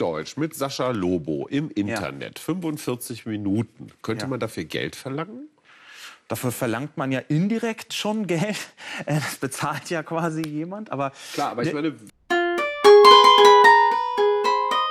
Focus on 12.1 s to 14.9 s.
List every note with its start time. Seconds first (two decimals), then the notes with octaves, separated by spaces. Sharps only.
12.30 F4
12.58 D5
12.84 G#4 C#6
13.04 C6
13.11 B4
13.24 C6
13.38 G#4
13.45 B5
13.64 B4 A#5
13.91 B4
14.18 G#4
14.44 C5 B5
14.71 D#5